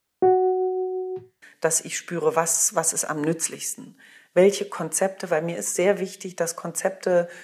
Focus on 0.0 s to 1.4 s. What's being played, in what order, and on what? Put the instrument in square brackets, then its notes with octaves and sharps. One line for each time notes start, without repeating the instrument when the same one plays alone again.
[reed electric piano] F#4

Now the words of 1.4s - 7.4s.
dass ich spüre, was, was ist am nützlichsten welche Konzepte, weil mir ist sehr wichtig, dass Konzepte